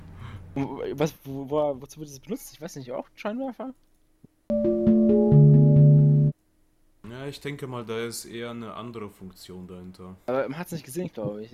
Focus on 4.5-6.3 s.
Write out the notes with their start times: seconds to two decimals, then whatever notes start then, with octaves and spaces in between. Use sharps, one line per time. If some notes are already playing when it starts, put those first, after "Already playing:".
Already playing: A3 D5
4.65 F4
4.87 A3
5.09 G#4
5.32 D3
5.54 B3
5.76 D3
5.98 D3